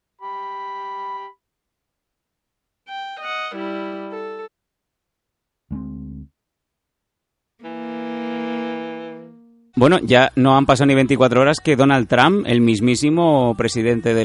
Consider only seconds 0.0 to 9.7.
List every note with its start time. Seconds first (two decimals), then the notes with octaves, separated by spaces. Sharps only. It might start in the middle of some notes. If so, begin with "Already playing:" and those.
0.21 G4 B5
2.89 G5
3.20 D#5 F#5
3.55 G3 E4
4.11 A4
5.71 D2 G#3 B3 C4
7.64 E3 A#3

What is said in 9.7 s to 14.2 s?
Bueno, ya no han pasado ni 24 horas que Donald Trump, el mismísimo presidente de